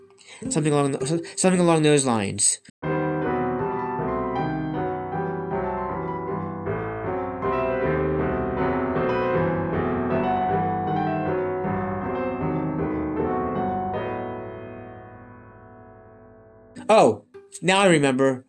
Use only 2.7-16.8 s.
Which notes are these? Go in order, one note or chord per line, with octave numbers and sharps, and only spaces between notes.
E2 D#3 G3 B3 C5
E2 B2 F#3 C4 B4
E2 B2 G3 A5
B5
A5
C2 B2 A3 C4
C6
B5
B5
C2 C3 D#3 G5
F#2 F#3 B3 F#5
F#2 E3 G3 B3 G5
C2 C3 F#3 C4 G5
A5
C6
F#2 E3 G3 B3 B5
B5
G2 E3 B3 C6
A1 A2 E3 A3
F#2 F#3 C4
C2 B2 G3 C4 C6
E5
C5
B4
D#2 D#3 A3 C4 G4
C2 B2 A3 C4
F#1 E2 C3 F#3 C4 B4
B1 B2 A3 C4 C5
B4
C5
G1 F#2 E3
F#1 E2 B2 A3 C4
G1 G2 F#3 B3 E5
F#5
F#5
G2 E3 A3
G2 D#3 A3 F#5
G5
E5
C5
F#2 F#3 B3 B4
A1 G2 F#3
E2 C3 F#3 C4 C5
C5
C5
E1 E2 C3 D#3 F#3
E1 D#2 D#3 A3 B4
F#1 E2 B2 A3 C4 A4
F#4
B4
C5
G1 G2 F#3 F#5
A2 F#3 B3 D#5